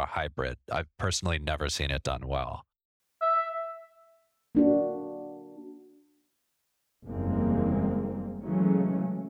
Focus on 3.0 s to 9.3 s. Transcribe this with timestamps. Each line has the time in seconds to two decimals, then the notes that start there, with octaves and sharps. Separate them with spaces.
3.22 E5
4.55 A#3 D4 F#4
7.06 F#1 E2 G3 G#3 A#3 C4
8.41 C#3 E3 F#3 G#3 A3 C#4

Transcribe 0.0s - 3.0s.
hybrid. I've personally never seen it done well.